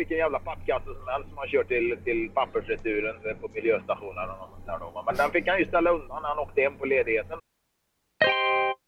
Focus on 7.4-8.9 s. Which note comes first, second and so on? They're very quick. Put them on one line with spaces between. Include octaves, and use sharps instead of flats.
D#5 C5 G4 G5 C6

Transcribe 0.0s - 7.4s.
vilken jävla pappkasse som helst som man kör till, till pappersreturen på miljöstationen. Och något där då. Men den fick han ju ställa undan när han åkte hem på ledigheten